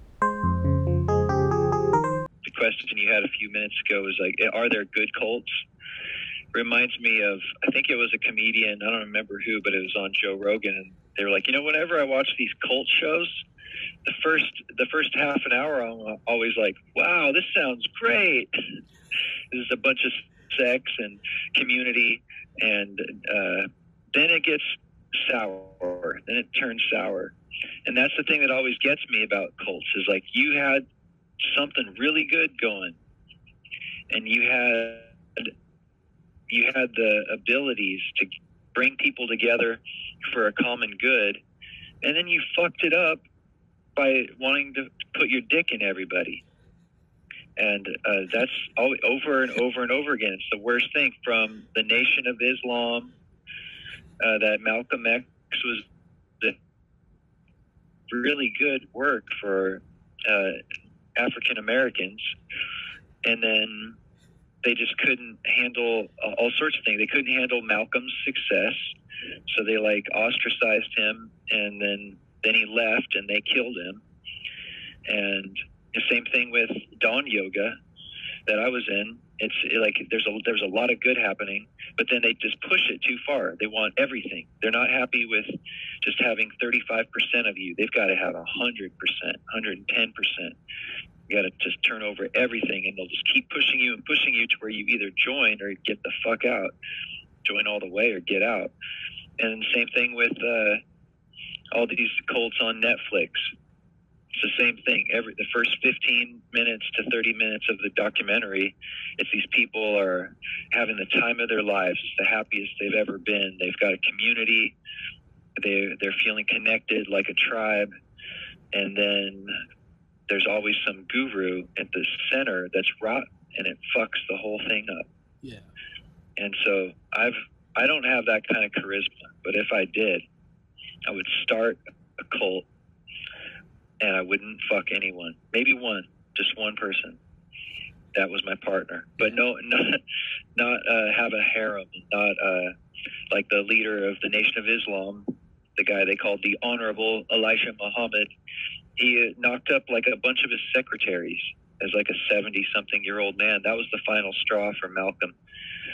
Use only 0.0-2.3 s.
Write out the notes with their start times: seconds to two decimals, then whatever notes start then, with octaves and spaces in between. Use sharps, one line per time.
0.22 G#3 C5
0.43 F2
0.65 C#3
0.87 F3
1.08 G#3 G#4
1.29 C#3 G4
1.51 F3 G#4
1.72 F3 G#4
1.93 D#3 A#4
2.04 C5